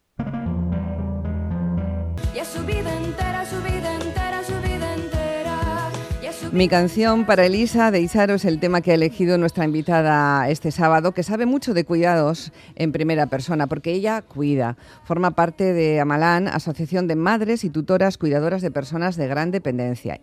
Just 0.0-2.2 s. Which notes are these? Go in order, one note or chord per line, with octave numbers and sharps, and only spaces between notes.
C#3 A#3
G#3
A#3
E2 F3
E2 G3
C#3 G3
E2 G#3
E2 F3
E2 G3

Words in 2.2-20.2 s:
Y es su vida entera, su vida entera, Mi canción para Elisa de Isaro es el tema que ha elegido nuestra invitada este sábado, que sabe mucho de cuidados en primera persona, porque ella cuida. Forma parte de Amalán, Asociación de Madres y Tutoras Cuidadoras de Personas de Gran Dependencia.